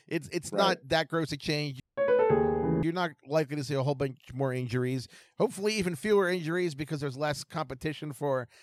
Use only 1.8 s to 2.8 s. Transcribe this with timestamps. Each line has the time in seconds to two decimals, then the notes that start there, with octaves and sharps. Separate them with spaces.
1.97 C#5
2.08 B4
2.19 A4
2.29 D#2 G#4
2.62 C#3 E3